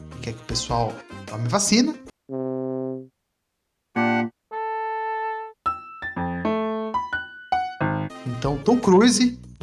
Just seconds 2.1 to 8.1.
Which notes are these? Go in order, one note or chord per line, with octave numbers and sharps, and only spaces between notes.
C3
A#2 D4 G4 F#5
A4
E6
A6
F2
A3
B5
F#6
F#5
G#1